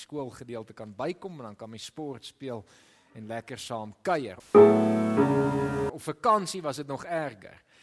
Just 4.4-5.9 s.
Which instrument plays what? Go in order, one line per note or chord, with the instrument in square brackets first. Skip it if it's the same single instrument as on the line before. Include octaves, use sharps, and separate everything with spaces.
[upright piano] A2 F#3 B3 E4 A4 [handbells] G#4
[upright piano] E1 E2 C#3